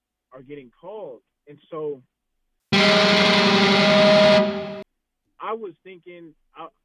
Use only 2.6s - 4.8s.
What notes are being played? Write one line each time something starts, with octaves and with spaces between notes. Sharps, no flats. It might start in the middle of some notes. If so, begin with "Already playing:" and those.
G3 G#3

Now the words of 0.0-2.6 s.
are getting called. And so